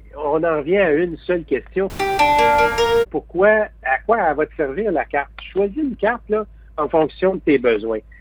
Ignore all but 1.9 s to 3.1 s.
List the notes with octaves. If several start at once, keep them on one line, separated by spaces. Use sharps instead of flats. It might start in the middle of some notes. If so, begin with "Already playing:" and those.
G4
D4
A#3
A#3
A#4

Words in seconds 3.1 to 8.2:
Pourquoi, à quoi elle va te servir la carte? Choisis une carte là, en fonction de tes besoins.